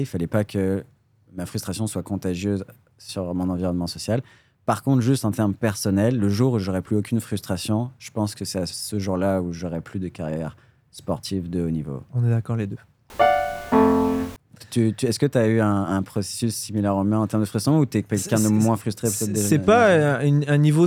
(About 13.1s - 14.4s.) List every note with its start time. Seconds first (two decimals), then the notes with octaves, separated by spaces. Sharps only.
13.19 D5 F5 F#5
13.72 F2 A3